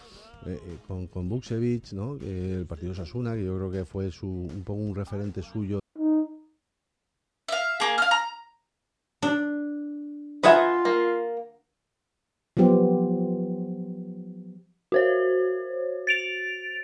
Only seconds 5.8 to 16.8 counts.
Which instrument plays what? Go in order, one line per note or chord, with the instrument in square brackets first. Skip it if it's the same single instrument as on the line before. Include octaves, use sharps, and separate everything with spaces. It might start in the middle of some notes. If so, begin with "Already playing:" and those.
[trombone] D#4
[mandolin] E5 F5
A#3 G#4
F5 F6
A#5
[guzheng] D4
[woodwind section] F4 [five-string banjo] B4 E5 A#5 [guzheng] D#5 F#5 G#5
[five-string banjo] A#3
[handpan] F3 F#3 B3 G4 C5
[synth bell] F#4 C5 C#5
A6 D7 F7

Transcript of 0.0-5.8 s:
eh, eh, con, con Buksevich, ¿no? Eh, el partido Sasuna, que yo creo que fue su, un poco un referente suyo